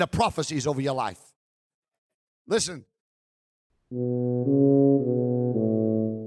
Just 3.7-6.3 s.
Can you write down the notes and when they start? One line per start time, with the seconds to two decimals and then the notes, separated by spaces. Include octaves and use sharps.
3.92 B2
4.45 C#3
5.00 B2
5.54 A2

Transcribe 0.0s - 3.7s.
the prophecies over your life. Listen,